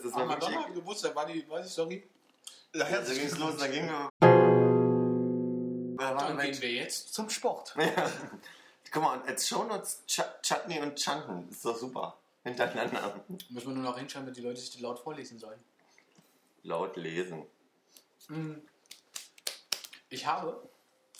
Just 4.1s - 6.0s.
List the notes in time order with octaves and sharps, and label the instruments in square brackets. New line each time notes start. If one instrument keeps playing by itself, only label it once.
[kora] B2 F3 G#4